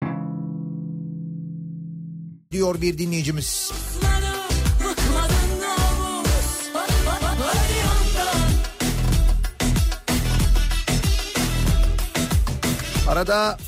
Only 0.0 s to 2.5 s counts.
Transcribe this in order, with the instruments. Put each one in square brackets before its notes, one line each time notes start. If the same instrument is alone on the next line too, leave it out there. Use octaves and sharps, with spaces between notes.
[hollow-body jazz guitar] G#2 C#3 E3